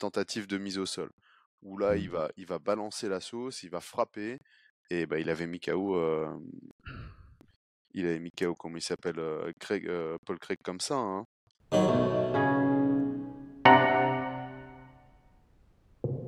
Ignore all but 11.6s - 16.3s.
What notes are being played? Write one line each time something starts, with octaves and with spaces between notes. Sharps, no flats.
D#2 D#3 F#3
B1 A3
C#3 C#4 G#4
C3 D4 F#5 A#5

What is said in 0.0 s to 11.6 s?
tentatives de mise au sol. où là, il va, il va balancer la sauce, il va frapper, et bah, il avait mis KO, euh, il avait mis KO, comment il s'appelle, euh, Craig, euh, Paul Craig comme ça, hein,